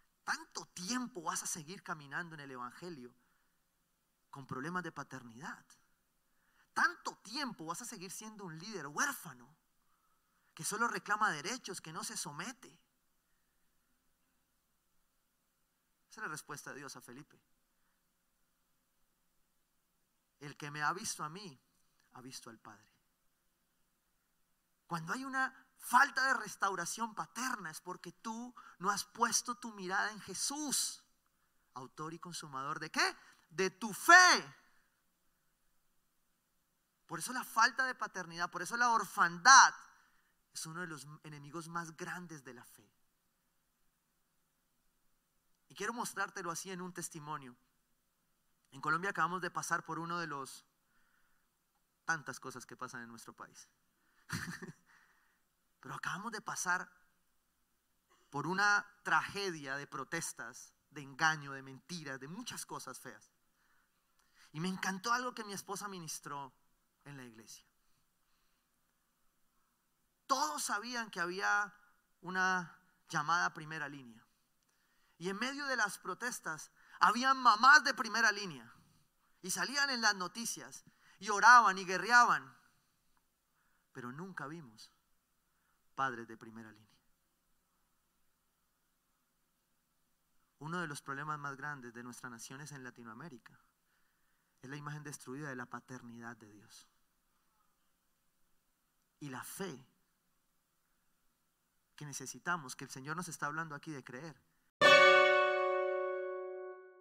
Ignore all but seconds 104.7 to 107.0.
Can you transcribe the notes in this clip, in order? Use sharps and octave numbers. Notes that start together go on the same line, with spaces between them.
F#4 C#5 D5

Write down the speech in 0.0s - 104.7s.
¿Tanto tiempo vas a seguir caminando en el Evangelio con problemas de paternidad? ¿Tanto tiempo vas a seguir siendo un líder huérfano que solo reclama derechos, que no se somete? Esa es la respuesta de Dios a Felipe. El que me ha visto a mí, ha visto al Padre. Cuando hay una falta de restauración paterna es porque tú no has puesto tu mirada en Jesús. autor y consumador de qué? De tu fe. Por eso la falta de paternidad, por eso la orfandad es uno de los enemigos más grandes de la fe. Y quiero mostrártelo así en un testimonio. En Colombia acabamos de pasar por uno de los tantas cosas que pasan en nuestro país. Pero acabamos de pasar por una tragedia de protestas, de engaño, de mentiras, de muchas cosas feas. Y me encantó algo que mi esposa ministró en la iglesia. Todos sabían que había una llamada primera línea. Y en medio de las protestas, habían mamás de primera línea. Y salían en las noticias. Y oraban y guerreaban. Pero nunca vimos padres de primera línea. Uno de los problemas más grandes de nuestra nación es en Latinoamérica. Es la imagen destruida de la paternidad de Dios. Y la fe que necesitamos, que el Señor nos está hablando aquí de creer,